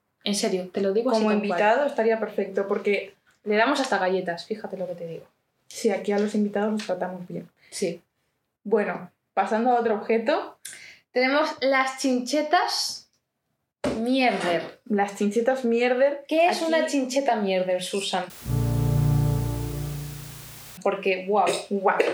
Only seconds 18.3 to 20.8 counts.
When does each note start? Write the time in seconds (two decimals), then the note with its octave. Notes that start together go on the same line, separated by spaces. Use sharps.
18.43 A#1 D3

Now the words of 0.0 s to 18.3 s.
En serio, te lo digo así Como cual. invitado estaría perfecto, porque Le damos hasta galletas, fíjate lo que te digo. Si aquí a los invitados los tratamos bien. Sí. Bueno, pasando a otro objeto, Tenemos las chinchetas mierder. las chinchetas mierder. ¿Qué es Aquí- una chincheta mierder, Susan?